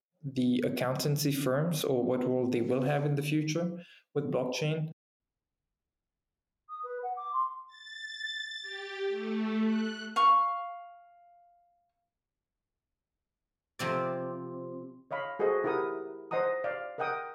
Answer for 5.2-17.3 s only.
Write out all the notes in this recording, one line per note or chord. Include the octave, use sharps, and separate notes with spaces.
D#6
B4
F#5
D6
C6
A6
G4
A3
F#6
F5 C#6
C3 F3 C4 D5
C#5 D#5 F5 B5
F#4 G#4 A4 C5 D#5
E4 G4 A#4 F#5 D#6
C5 D#5 F#5 A#5 D#6
D5 F5
A#4 D#5 F#5 G5 D#6